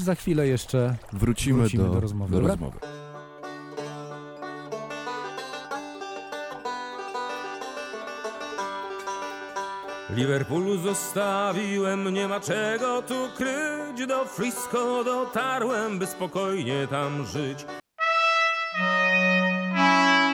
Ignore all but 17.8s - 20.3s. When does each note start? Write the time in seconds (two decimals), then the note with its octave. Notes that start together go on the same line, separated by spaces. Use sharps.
18.00 E5
18.75 F#3 D#5
19.74 C#4 E4